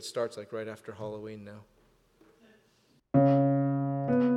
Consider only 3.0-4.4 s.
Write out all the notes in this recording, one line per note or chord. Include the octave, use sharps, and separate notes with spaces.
C#3
B3